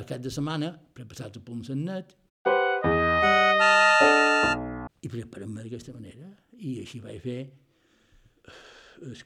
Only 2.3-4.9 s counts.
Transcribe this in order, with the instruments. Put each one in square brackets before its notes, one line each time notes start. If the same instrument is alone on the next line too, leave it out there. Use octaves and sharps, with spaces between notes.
[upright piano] G4 B4 C5 [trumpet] F#5
[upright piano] E2 [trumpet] D#5
[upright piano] G3 [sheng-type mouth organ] F#5
[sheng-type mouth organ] A5 F6
[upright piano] D4 A4 F#5
B1